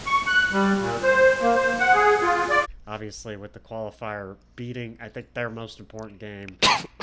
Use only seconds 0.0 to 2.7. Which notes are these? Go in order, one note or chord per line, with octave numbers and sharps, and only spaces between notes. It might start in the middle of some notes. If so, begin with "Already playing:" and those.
C#6
F#6
G3
A#2
C5
A#3
C5
F#5
G#4
F4
D5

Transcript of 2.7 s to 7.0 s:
obviously with the qualifier beating, I think their most important game,